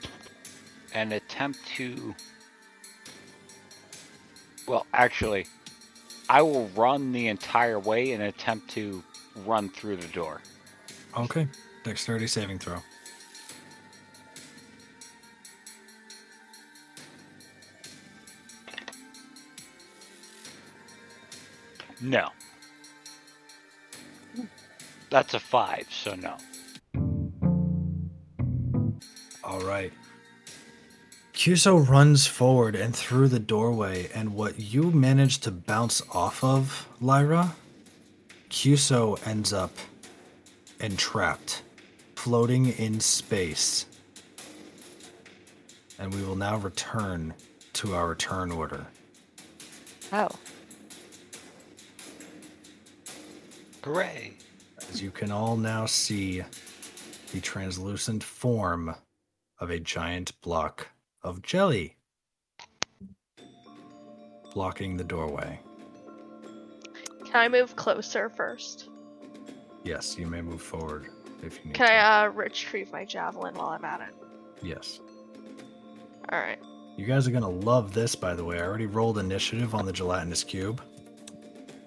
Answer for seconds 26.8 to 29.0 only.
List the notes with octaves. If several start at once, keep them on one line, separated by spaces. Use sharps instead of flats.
D#1 G#1 F2 D3
F2 D3 D#3 F3
F1 B1
G1 D2 A2 B3